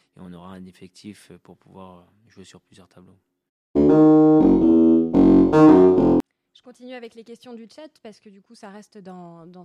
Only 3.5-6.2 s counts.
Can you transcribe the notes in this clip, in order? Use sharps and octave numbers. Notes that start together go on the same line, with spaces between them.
D2
D#3
F#1
E2
F#1
D#3
F#2
F1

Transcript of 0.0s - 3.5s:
on aura un effectif pour pouvoir jouer sur plusieurs tableaux.